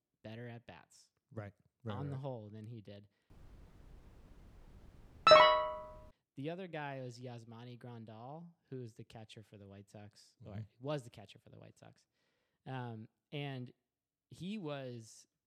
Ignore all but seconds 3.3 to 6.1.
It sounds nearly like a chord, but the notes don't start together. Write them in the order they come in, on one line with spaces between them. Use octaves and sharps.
E6 D#5 C#6 B5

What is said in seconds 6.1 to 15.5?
The other guy was Yasmani Grandal, who is the catcher for the White Sox, or Mhm. was the catcher for the White Sox. Um, and he was